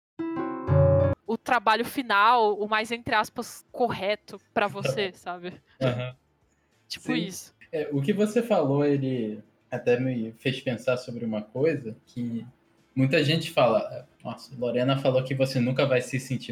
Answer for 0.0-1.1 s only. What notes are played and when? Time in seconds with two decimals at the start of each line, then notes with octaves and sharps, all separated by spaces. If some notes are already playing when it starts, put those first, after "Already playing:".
0.19 E4
0.36 C4 F#4
0.67 F#2 B2 D3
1.00 C#4 D5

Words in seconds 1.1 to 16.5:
o trabalho final, o mais, entre aspas, correto para você, sabe? Uhum. Tipo Sim. isso. É, o que você falou, ele até me fez pensar sobre uma coisa que muita gente fala, nossa, Lorena falou que você nunca vai se sentir